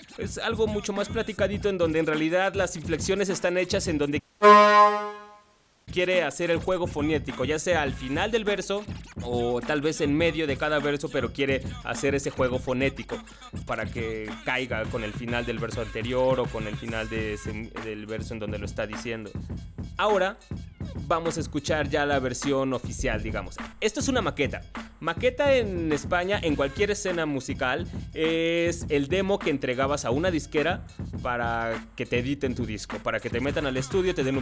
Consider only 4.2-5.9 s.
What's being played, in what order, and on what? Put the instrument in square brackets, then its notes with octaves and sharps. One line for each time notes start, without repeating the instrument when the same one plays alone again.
[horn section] G#3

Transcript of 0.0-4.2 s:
Es algo mucho más platicadito en donde en realidad las inflexiones están hechas en donde